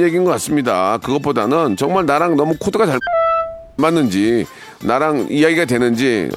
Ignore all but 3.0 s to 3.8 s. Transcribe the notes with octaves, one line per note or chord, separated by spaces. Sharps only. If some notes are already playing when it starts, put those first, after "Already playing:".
G6
F5
E5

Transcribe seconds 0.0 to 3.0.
얘기인 것 같습니다. 그것보다는 정말 나랑 너무 코드가 잘